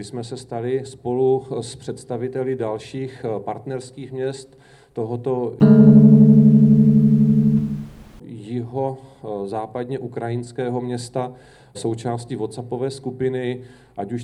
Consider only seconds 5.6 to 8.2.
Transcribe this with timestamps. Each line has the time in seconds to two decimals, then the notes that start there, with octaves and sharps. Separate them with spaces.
5.61 D3 G#3 A3